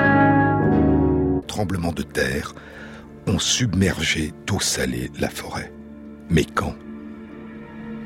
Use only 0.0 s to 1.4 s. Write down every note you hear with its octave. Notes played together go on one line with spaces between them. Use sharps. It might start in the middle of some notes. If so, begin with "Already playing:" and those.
Already playing: A#1 G#2 D#3 G#3 C#4 F#4
D#2 C#3 G#3 C#4 F#4